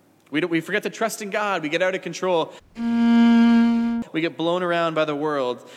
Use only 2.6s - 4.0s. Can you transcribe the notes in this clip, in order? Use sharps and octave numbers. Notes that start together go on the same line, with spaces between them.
A#3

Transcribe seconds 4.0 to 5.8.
We get blown around by the world.